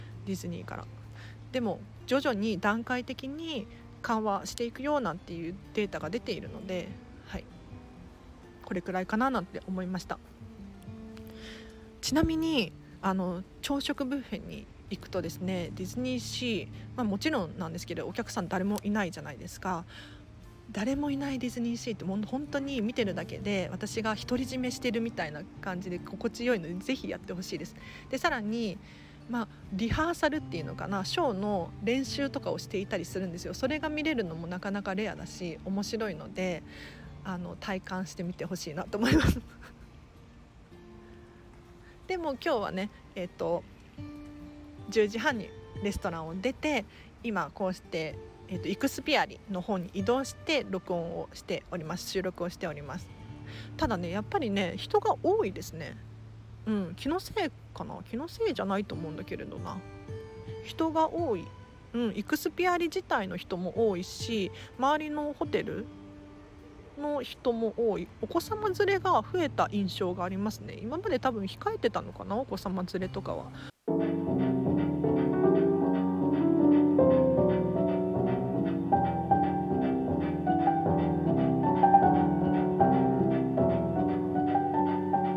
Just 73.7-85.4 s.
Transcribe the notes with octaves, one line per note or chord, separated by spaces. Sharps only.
F#2 E3 A4
C2 C3 F#3
E2 D3 F#3
D2 C3 F#3 A4
F#4
F#2 E3 G4
F#2 F#3
F#2 D3 F#3
E4
G2 D3 F#3 D4
E2 C3 F#3 C5
E2 B2 F#3 D5
G2 F#3 E5
C2 B2 F#3
F#2 E3
E2 B2 F#3 G5
E2 D3 F#3 G5
C2 C3 E3
E2 D3 F#3
G2 E3 F#5
G5
E2 D3 F#3
C2 C3 E3
G2 F#3 A5
G5
G5
E2 D3 F#3 F#5
D2 D3 F#3
C2 C3 F#3 G5
C2 C3 E3
E2 B2 F#3 E5
G2 F#3 F#5
G2 D3 F#3 F#5
G5
G2 F#3 A5
D3 F#3 G5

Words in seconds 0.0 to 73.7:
ディズニーから。でも徐々に段階的に緩和していくようなっていうデータが出ているのでこれくらいかななんて思いました。ちなみにあの朝食ブッフェに行くとですねディズニーシー、まあ、もちろんなんですけどお客さん誰もいないじゃないですか。誰もいないディズニーシーって本当に見てるだけで私が独り占めしてるみたいな感じで心地よいのでぜひやってほしいです。でさらにまあ、リハーサルっていうのかなショーの練習とかをしていたりするんですよ。それが見れるのもなかなかレアだし面白いのであの体感してみてほしいなと思います。でも今日はねえっ、ー、と 10時半に レストランを出て今こうして、えーと、イクスピアリの方に移動して録音をしております。収録をしております。ただねやっぱりね人が多いですね。うん気のせいかな？気のせいじゃないと思うんだけれどな。人が多い。うん、イクスピアリ自体の人も多いし周りのホテルの人も多い。お子様連れが増えた印象がありますね。今まで多分控えてたのかな？お子様連れとかは。